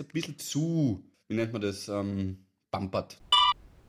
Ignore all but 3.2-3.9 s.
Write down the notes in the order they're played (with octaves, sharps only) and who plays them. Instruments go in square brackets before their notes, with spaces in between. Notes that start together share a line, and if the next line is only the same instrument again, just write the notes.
[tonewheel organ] B5 D6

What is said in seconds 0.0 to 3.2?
ein bisschen zu, wie nennt man das, ähm, bumpert.